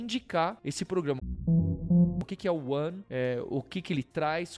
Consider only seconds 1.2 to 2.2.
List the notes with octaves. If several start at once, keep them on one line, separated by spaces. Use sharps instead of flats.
B1
F1
E3
F#2
D1
F3
G1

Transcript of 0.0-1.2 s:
indicar esse programa.